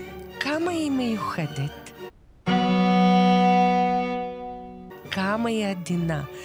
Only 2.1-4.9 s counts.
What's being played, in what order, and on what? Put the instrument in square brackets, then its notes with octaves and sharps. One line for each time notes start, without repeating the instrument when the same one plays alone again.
[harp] F#3 [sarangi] B3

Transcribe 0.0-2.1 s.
כמה היא מיוחדת,